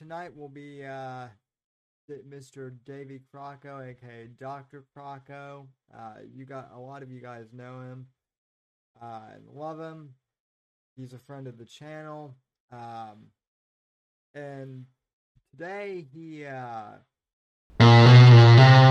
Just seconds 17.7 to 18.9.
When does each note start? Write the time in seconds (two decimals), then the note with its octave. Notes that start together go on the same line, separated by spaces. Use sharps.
17.80 A#2
18.06 B2
18.32 A#2
18.57 C3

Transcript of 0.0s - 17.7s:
tonight will be uh Mr. Davey Crocko, aka Dr. Crocko. Uh, you got a lot of you guys know him uh, and love him. He's a friend of the channel. Um, and today he uh,